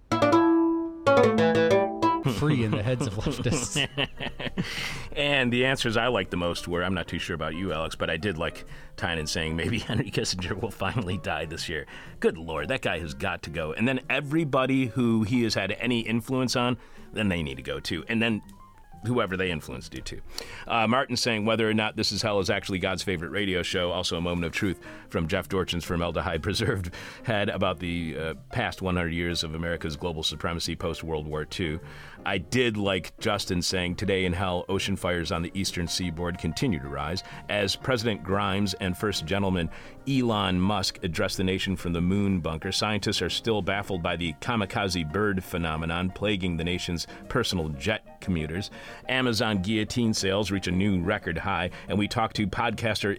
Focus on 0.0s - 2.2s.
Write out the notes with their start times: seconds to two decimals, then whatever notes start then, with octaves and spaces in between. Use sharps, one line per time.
0.12 E4
0.22 D4
0.32 E4
1.07 C#4
1.17 B3
1.23 A3
1.38 E3
1.55 E3
1.71 G3
2.02 E4